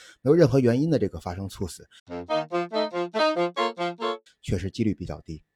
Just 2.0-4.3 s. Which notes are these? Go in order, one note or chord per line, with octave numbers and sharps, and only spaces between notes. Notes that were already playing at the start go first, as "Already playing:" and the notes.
F2
D#3 A#3 D#4
F3
A3 D#4
F3
A3
D#4
F3
A#3 F4 A4 C#5
F3
A#3 F4 A4 C#5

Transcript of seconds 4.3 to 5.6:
确实几率比较低。